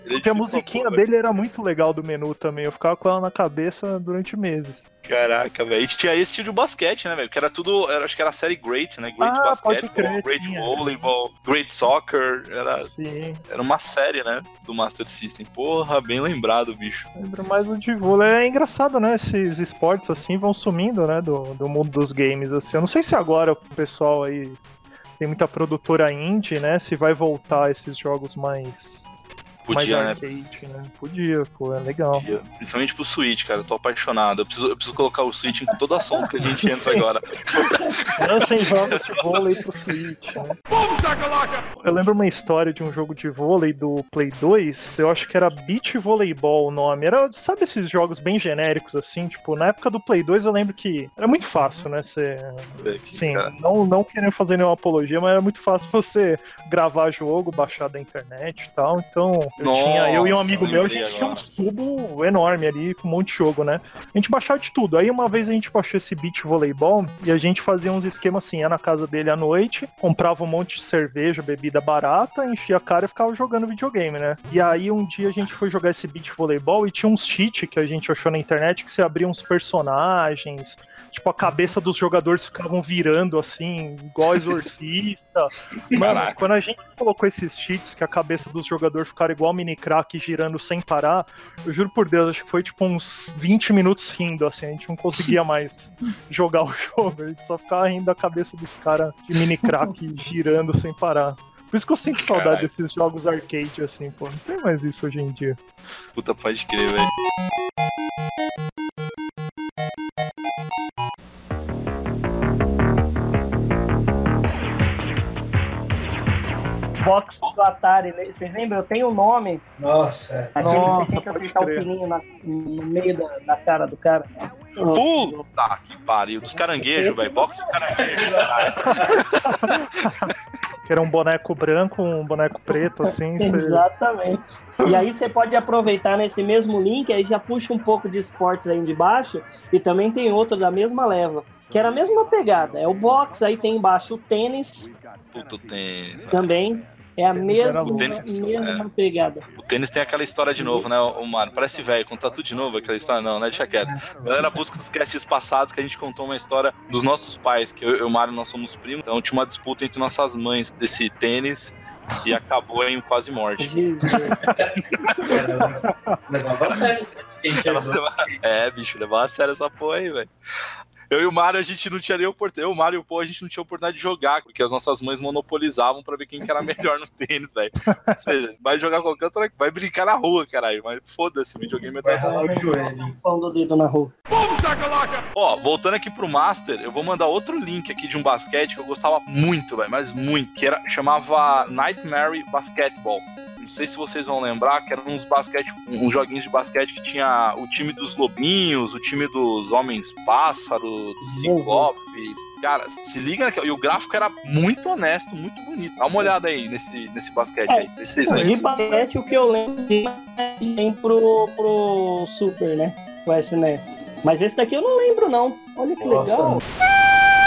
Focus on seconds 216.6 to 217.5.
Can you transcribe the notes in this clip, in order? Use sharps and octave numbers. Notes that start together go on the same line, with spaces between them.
F#5
G5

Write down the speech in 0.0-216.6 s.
É porque a musiquinha porra, dele era muito legal do menu também. Eu ficava com ela na cabeça durante meses. Caraca, velho. E tinha esse tipo de basquete, né, velho? Que era tudo. Era, acho que era a série Great, né? Great ah, Basketball, Great. Volleyball, Great Soccer. Era, Sim. era uma série, né? Do Master System. Porra, bem lembrado, bicho. Lembra mais o de vôlei. É engraçado, né? Esses esportes assim vão sumindo, né? Do, do mundo dos games, assim. Eu não sei se agora o pessoal aí tem muita produtora indie, né? Se vai voltar esses jogos mais Podia, mais né? arcade, né? Podia, pô, é legal. Podia. Principalmente pro Switch, cara. Eu tô apaixonado. Eu preciso, eu preciso colocar o Switch em todo assunto que a gente entra agora. Lancem jogos de vôlei pro Switch, né? Eu lembro uma história de um jogo de vôlei do Play 2, eu acho que era Beach Volleyball o nome. Era, sabe esses jogos bem genéricos, assim? Tipo, na época do Play 2 eu lembro que era muito fácil, né? Você, sim, não, não querendo fazer nenhuma apologia, mas era muito fácil você gravar jogo, baixar da internet e tal. Então, eu, Nossa, tinha, eu e um amigo meu, a gente tinha um tubo enorme ali, com um monte de jogo, né? A gente baixava de tudo. Aí uma vez a gente baixou esse beach voleibol e a gente fazia uns esquemas assim, ia na casa dele à noite, comprava um monte de cerveja, bebida barata, enchia a cara e ficava jogando videogame, né? E aí um dia a gente foi jogar esse beach voleibol e tinha uns cheat que a gente achou na internet que você abria uns personagens, tipo a cabeça dos jogadores ficavam virando assim, igual exorcista. Mano, Caraca. quando a gente colocou esses cheats que a cabeça dos jogadores ficaram igual mini crack girando sem parar, eu juro por Deus, acho que foi tipo uns 20 minutos rindo, assim, a gente não conseguia mais jogar o jogo, a gente só ficava rindo da cabeça dos caras de mini crack girando sem parar. Por isso que eu sinto saudade Caralho. desses jogos arcade, assim, pô. Não tem mais isso hoje em dia. Puta, pode crer, velho. Box do Atari, né? vocês lembram? Eu tenho um nome. Nossa, é. Aquele que Nossa, você tem que acertar o crer. pininho na- no meio da, da cara do cara. Puta que pariu. Dos caranguejos, velho. Boxe do caranguejo. Que era um boneco branco, um boneco preto, assim. você- Exatamente. E aí você pode aproveitar nesse mesmo link, aí já puxa um pouco de esportes aí de baixo, e também tem outro da mesma leva. Que era a mesma pegada. É o boxe, aí tem embaixo o tênis Puta, o tênis. também. É a mesma, louco. Tênis, mesma pegada. O tênis tem aquela história de novo, né, o Mário? Parece velho, contar tudo de novo aquela história. Não, né? Deixa quieto. A galera busca nos casts passados que a gente contou uma história dos nossos pais, que eu eu e o Mário nós somos primos. Então tinha uma disputa entre nossas mães desse tênis e acabou em quase morte. Jesus. Levava a sério. Levaram- É, bicho, levava a sério essa porra aí, velho. Eu e o Mário, a gente não tinha nem oportunidade. Eu, o Mário e o Pô, a gente não tinha oportunidade de jogar, porque as nossas mães monopolizavam pra ver quem que era melhor no tênis, velho. Ou seja, vai jogar qualquer outra. Vai brincar na rua, caralho. Mas foda-se, videogame é. Pão do dedo na rua. Ó, voltando aqui pro Master, eu vou mandar outro link aqui de um basquete que eu gostava muito, velho, mas muito, que era chamava Nightmare Basketball. Não sei se vocês vão lembrar que eram uns basquete, uns joguinhos de basquete que tinha o time dos lobinhos, o time dos homens pássaro, dos ciclopes. Cara, se liga, que- e o gráfico era muito honesto, muito bonito. Dá uma olhada aí nesse, nesse basquete aí. vê se vocês De lembram. basquete, o que eu lembro tem pro, pro Super, né? O SNES. Mas esse daqui eu não lembro, não. Olha que Nossa, legal.